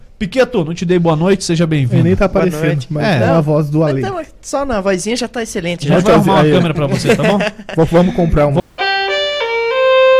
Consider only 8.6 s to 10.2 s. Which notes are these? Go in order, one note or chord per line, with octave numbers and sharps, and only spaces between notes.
G4
D5
A#4
C5